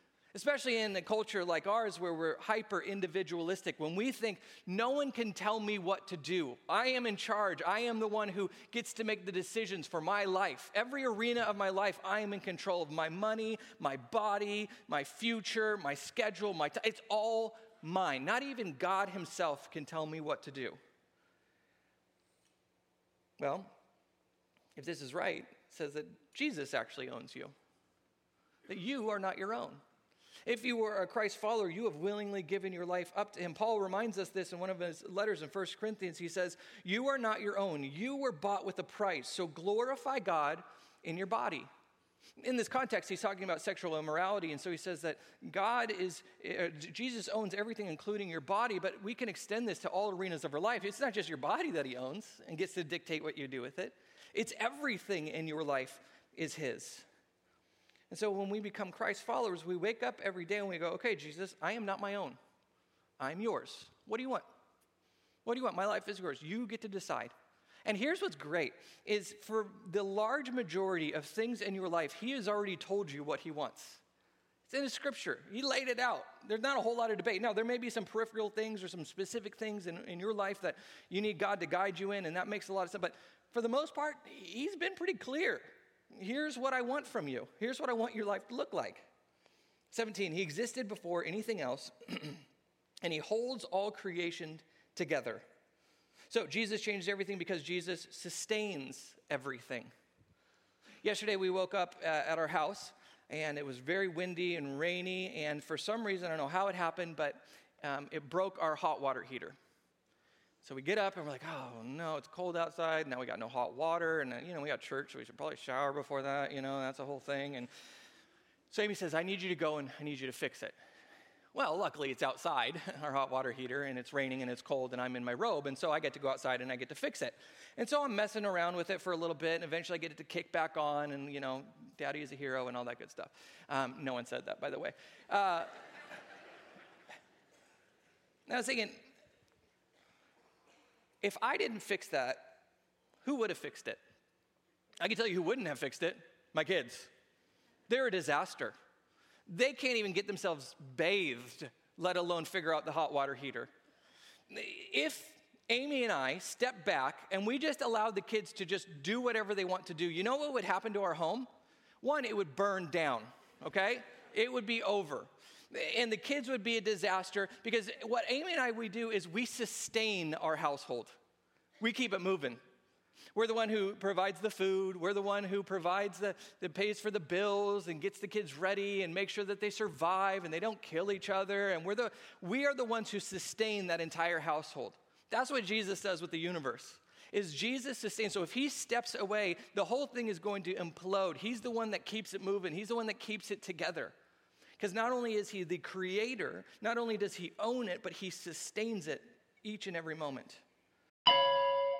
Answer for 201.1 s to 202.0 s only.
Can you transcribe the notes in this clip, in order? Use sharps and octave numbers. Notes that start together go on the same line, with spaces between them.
C#5 D5 F5 B5